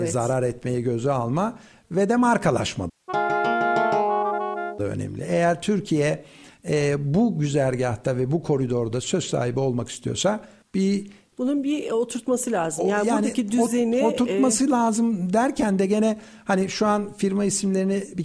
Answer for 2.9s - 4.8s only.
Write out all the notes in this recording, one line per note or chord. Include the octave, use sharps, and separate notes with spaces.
F#4
G#3 F4
G#3
A#3
G#3
A3
G#3
F#4
G4
F4
F#4
F4